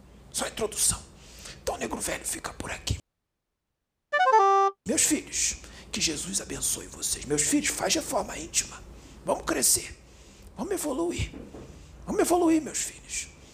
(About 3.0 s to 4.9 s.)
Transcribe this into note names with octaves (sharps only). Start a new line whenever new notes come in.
D5
F#5
C5
A4
G4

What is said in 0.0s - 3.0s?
Só a introdução. Então negro velho fica por aqui.